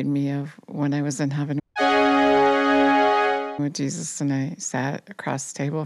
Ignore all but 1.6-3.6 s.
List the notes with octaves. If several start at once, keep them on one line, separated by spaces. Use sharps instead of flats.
C#4 G#4 D#5 F#5 G#5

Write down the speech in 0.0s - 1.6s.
me of when I was in heaven